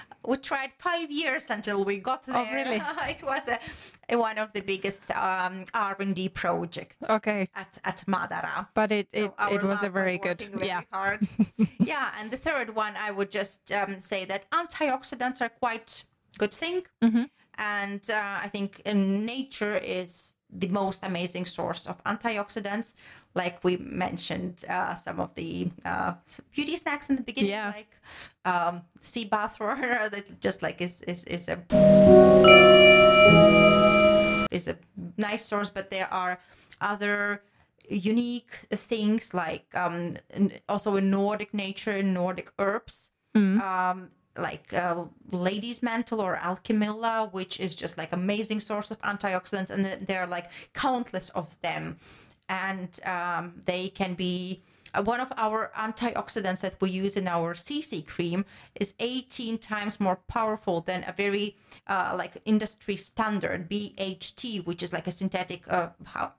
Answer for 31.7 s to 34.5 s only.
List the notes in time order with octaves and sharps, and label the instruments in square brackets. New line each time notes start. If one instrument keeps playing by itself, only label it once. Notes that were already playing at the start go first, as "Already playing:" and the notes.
[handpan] D#3 G3 B3 [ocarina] D#5
[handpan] F#3 C4 F#4
[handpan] F4 D5 [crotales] E6 D7
[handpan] E3 G#3 G#4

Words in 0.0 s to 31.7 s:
we tried five years until we got there. Oh, really? it was a, one of the biggest um, R and D projects. Okay. At at Madara. But it So it, it was a very good working very yeah. hard. yeah, and the third one, I would just um, say that antioxidants are quite good thing, Mm-hmm. and uh, I think in nature is the most amazing source of antioxidants. Like we mentioned, uh, some of the uh, beauty snacks in the beginning, Yeah. like um, sea buckthorn, that just like is is is a